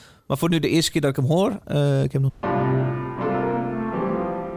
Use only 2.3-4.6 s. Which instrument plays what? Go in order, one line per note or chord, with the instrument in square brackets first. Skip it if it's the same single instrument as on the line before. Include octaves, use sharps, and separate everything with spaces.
[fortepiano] A2 G3 D4 F4 [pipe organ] C3
[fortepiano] C3 G3 D4 F4 A4 [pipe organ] A#3
[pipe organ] A3
[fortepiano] E3 G3 C4 G4 [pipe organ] F3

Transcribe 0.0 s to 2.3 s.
Maar voor nu de eerste keer dat ik hem hoor, eh, ik heb hem nog